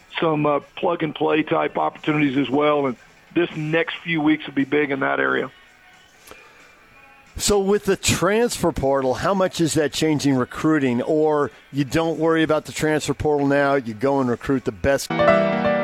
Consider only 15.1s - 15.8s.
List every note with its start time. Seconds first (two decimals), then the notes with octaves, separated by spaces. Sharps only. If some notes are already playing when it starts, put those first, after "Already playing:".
Already playing: E3 G3 A#3 F#5
15.19 D5
15.28 G3 E5
15.52 A#3
15.65 D5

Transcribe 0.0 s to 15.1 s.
some uh, plug and play type opportunities as well. And this next few weeks will be big in that area. So, with the transfer portal, how much is that changing recruiting? Or you don't worry about the transfer portal now, you go and recruit the best